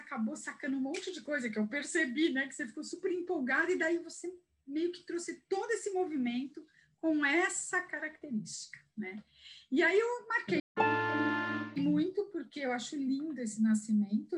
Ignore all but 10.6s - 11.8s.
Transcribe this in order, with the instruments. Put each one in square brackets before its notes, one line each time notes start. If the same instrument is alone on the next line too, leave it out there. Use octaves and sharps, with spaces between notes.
[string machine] A2 D4 D#4 [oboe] F4 [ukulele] A4 A5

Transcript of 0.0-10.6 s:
acabou sacando um monte de coisa que eu percebi, né? Que você ficou super empolgada, e daí você meio que trouxe todo esse movimento com essa característica, né? E aí eu marquei